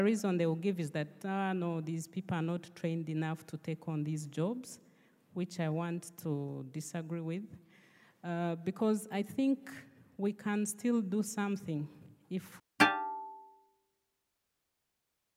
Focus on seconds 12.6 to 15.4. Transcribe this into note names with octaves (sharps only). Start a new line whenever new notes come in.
G4 F5 G#5 A5